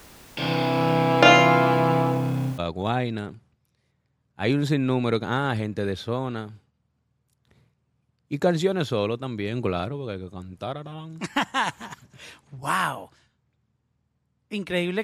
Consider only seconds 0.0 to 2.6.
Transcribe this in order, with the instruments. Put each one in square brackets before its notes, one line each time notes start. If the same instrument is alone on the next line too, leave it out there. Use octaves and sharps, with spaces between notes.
[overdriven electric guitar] C3 D4 [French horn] E3
[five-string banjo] F4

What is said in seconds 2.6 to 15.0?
a Guaina. Hay un sinnúmero, ah, gente de zona. Y canciones solo también, claro, porque hay que cantar. Wow. Increíble